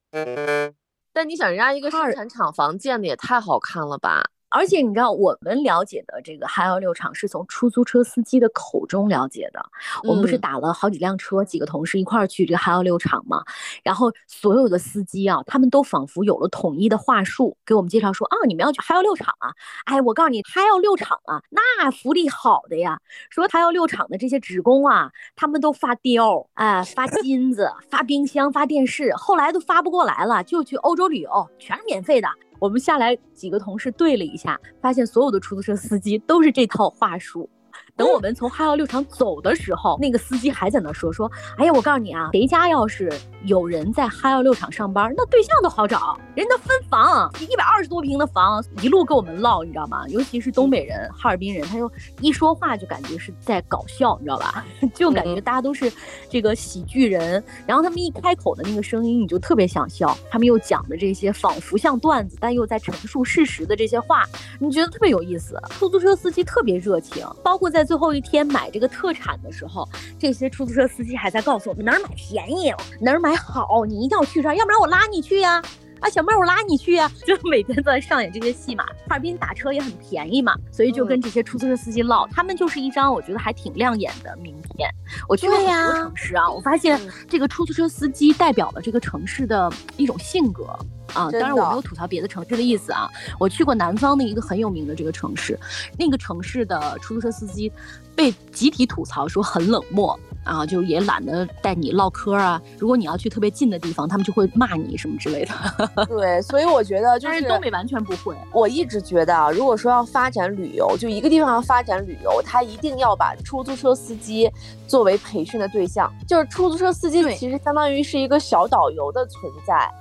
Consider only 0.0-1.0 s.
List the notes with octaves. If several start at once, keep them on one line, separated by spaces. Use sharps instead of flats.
D#3
B2
D3
D3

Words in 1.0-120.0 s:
但你想，人家一个生产厂房建的也太好看了吧！而且你知道，我们了解的这个哈药六厂是从出租车司机的口中了解的。我们不是打了好几辆车，几个同事一块儿去这个哈药六厂嘛？然后所有的司机啊，他们都仿佛有了统一的话术，给我们介绍说啊，你们要去哈药六厂啊？哎，我告诉你，哈药六厂啊，那福利好的呀。说哈药六厂的这些职工啊，他们都发貂，哎，发金子，发冰箱，发电视，后来都发不过来了，就去欧洲旅游，全是免费的。我们下来几个同事对了一下，发现所有的出租车司机都是这套话术。等我们从哈药六厂走的时候，那个司机还在那说说：“哎呀，我告诉你啊，谁家要是有人在哈药六厂上班，那对象都好找，人家分房，一百二十多平的房，一路跟我们唠，你知道吗？尤其是东北人、哈尔滨人，他就一说话就感觉是在搞笑，你知道吧？就感觉大家都是这个喜剧人，然后他们一开口的那个声音，你就特别想笑。他们又讲的这些仿佛像段子，但又在陈述事实的这些话，你觉得特别有意思。出租车司机特别热情，包括在最后一天买这个特产的时候，这些出租车司机还在告诉我们哪儿买便宜，哪儿买好，你一定要去这儿，要不然我拉你去呀。啊，小妹儿，我拉你去呀！就每天都在上演这些戏码。哈尔滨打车也很便宜嘛，所以就跟这些出租车司机唠，他们就是一张我觉得还挺亮眼的名片。我去了很多城市啊，我发现这个出租车司机代表了这个城市的一种性格啊。当然我没有吐槽别的城市的意思啊。我去过南方的一个很有名的这个城市，那个城市的出租车司机被集体吐槽说很冷漠。啊，就也懒得带你唠嗑啊。如果你要去特别近的地方，他们就会骂你什么之类的。对，所以我觉得就是东北完全不会。我一直觉得啊，如果说要发展旅游，就一个地方要发展旅游，他一定要把出租车司机作为培训的对象。就是出租车司机其实相当于是一个小导游的存在。